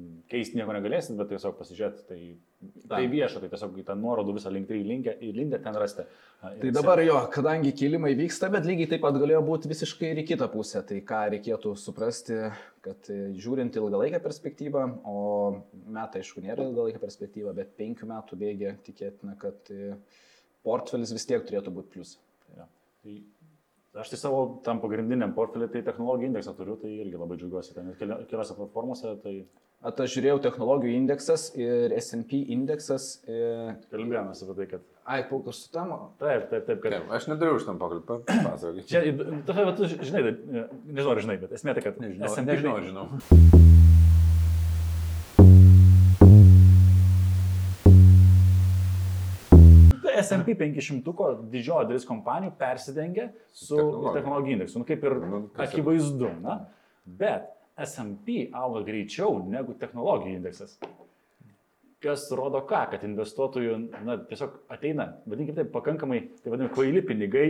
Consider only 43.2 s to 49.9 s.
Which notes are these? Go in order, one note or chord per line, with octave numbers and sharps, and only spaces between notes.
E2
E2
F#2
F#2
G#2
F#2
F#2
E2